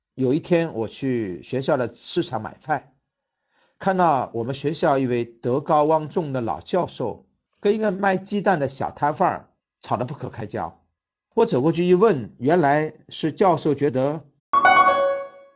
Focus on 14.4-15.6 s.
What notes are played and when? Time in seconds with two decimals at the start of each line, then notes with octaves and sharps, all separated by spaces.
14.53 C#6
14.65 F#5
14.76 C#6
14.88 C#5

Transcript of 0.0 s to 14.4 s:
有一天我去学校的市场买菜。看到我们学校一位德高望重的老教授跟一个卖鸡蛋的小摊贩儿吵得不可开交，我走过去一问，原来是教授觉得，